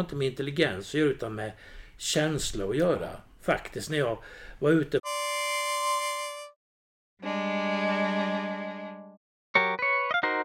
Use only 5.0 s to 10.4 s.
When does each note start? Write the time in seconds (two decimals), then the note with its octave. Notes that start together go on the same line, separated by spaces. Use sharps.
5.06 D5 C6
7.21 G3 G#3 D4
9.55 F#3 G4 A#4 C#5
9.79 B4 C#5
10.11 D#5 F5
10.23 D#4 F#4 A#4 C5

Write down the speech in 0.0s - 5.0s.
inte med intelligens att göra utan med känsla att göra. Faktiskt när jag var ute